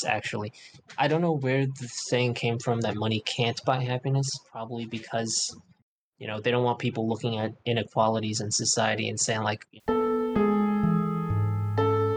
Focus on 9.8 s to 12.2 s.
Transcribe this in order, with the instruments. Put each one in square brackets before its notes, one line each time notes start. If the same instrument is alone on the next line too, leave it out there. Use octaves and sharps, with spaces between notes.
[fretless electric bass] B3 [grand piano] A4
[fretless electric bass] G#3 [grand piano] G#4
[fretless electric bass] E3
G#2
[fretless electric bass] C#4 [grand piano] A4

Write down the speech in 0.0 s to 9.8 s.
Actually, I don't know where the saying came from that money can't buy happiness. Probably because you know they don't want people looking at inequalities in society and saying like you